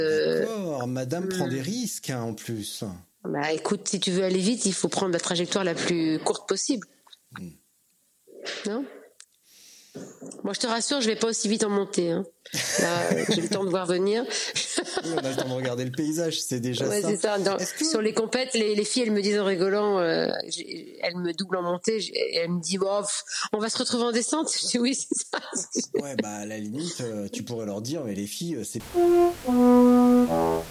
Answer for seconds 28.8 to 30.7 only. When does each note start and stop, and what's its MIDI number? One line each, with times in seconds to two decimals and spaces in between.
28.95 29.27 65
29.47 30.24 59
30.27 30.57 40